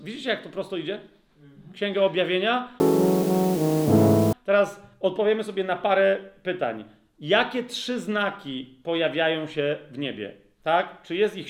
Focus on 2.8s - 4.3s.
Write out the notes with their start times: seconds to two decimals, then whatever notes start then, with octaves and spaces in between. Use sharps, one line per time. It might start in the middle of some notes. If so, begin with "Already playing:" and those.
Already playing: E3 G#3 C#4 F#4 A4
2.94 F#3
3.25 F#3
3.56 D#3
3.87 G#2 C#3 E3 A3 E4